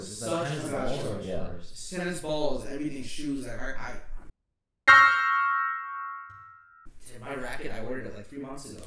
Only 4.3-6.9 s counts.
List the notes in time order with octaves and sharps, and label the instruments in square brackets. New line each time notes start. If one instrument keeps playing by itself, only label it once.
[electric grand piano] C#6 E6 F6 G6 A#6 C7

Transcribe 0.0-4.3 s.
It's Such like tennis a bad shortage. Yeah. worse. Tennis balls, everything, shoes. Like I, I,